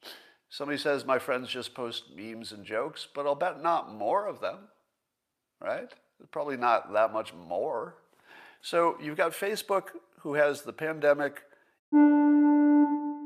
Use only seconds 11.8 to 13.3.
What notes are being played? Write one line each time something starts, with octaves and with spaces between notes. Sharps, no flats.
D4